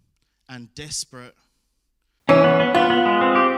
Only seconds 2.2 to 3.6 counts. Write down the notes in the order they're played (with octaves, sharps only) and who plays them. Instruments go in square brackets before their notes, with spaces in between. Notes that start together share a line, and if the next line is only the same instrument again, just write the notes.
[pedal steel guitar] E3 [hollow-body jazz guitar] C#4
[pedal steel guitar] B3
B3
[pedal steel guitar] B3 [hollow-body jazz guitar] F4
[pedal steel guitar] B3
G#3
C4
G4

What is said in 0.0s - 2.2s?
and desperate,